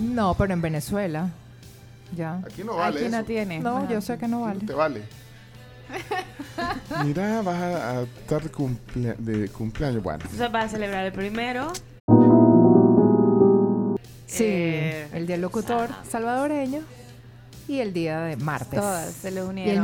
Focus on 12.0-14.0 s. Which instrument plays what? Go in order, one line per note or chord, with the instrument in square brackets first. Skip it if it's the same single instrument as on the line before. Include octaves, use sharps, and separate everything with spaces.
[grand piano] A#2 G3 B3 D#4
E4
F3 F4
F#4
G3 G4
G#3 G#4
G3 G4